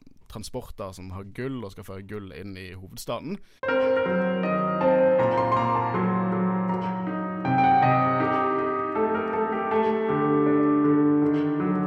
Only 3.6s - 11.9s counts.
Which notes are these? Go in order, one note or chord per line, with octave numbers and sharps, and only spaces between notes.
C5
C4 A#4
A#4
F#3 C5
D#3 D#5
C4 A5
A#2 A#5
C6
C6
A#3 A#5
A5
F#3 C6
F#3
F#3 A#5
D#4
C3 G5
G5
F#5
C3 D#5
D#4 G4
D#4
A3 A4
A#4
A3 A4
G4
A3 A4
D3 G4
D4
D3
D#3
F#3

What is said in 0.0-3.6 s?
transporter som har gull og skal føre gull inn i hovedstaden.